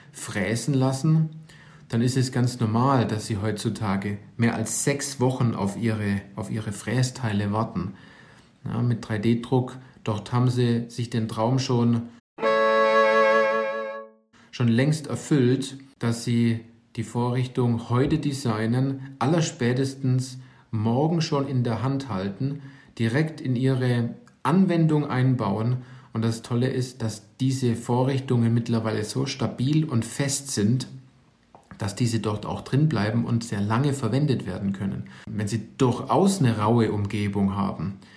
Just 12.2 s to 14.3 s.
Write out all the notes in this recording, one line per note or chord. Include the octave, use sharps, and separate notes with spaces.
A3 C#5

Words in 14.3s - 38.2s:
schon längst erfüllt, dass Sie die Vorrichtung heute designen, allerspätestens morgen schon in der Hand halten, direkt in Ihre Anwendung einbauen und das Tolle ist, dass diese Vorrichtungen mittlerweile so stabil und fest sind, dass diese dort auch drin bleiben und sehr lange verwendet werden können. Wenn Sie durchaus eine raue Umgebung haben,